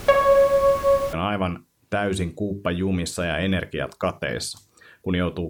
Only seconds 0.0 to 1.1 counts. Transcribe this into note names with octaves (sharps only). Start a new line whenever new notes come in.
C#5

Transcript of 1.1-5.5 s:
on aivan täysin kuuppa jumissa ja energiat kateissa, kun joutuu